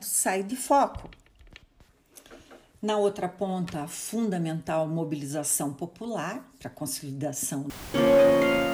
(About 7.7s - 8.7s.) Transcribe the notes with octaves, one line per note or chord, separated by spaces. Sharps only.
F3 A#3 C#4 C#5
D#5
F5